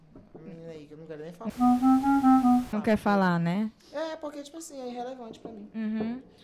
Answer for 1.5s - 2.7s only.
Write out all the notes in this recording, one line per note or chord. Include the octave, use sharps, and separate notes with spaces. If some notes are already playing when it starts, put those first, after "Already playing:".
B3
C4
C#4
C4
B3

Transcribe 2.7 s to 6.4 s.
Não quer falar, né? É, porque, tipo assim, é irrelevante pra mim. Uhum.